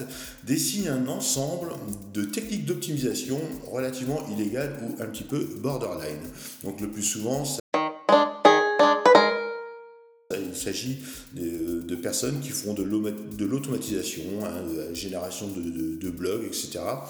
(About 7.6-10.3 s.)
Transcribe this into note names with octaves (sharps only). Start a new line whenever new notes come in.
D#3
G#3 D4
D#3 G#4
G#3 D4
B4
G#3 A#4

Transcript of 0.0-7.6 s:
dessine un ensemble de techniques d'optimisation relativement illégales ou un petit peu borderline. Donc le plus souvent,